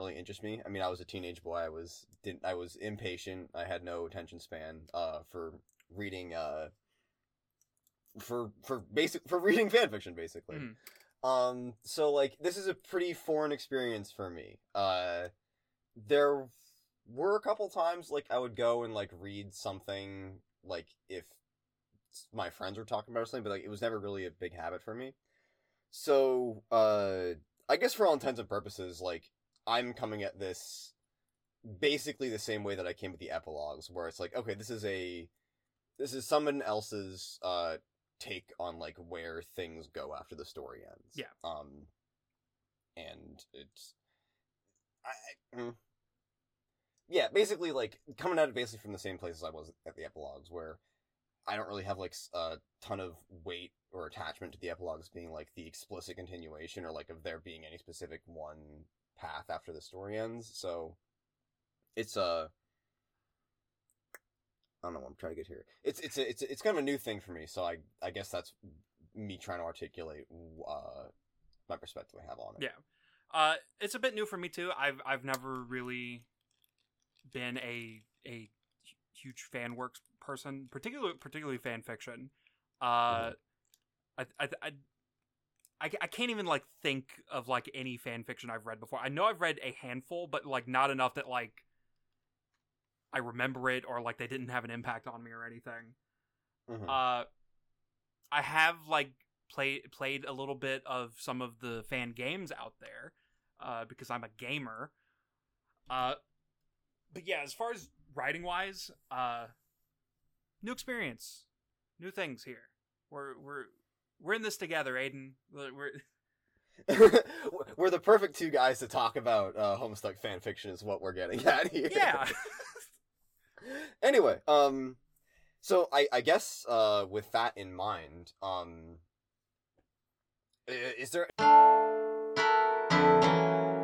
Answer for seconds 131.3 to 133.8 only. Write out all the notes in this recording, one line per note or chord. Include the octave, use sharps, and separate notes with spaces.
A3 D4 F5
E4 F#4 A4 A#4 B5
F2 D3 E4 G4 B4
E3 F#3 A#3 C#4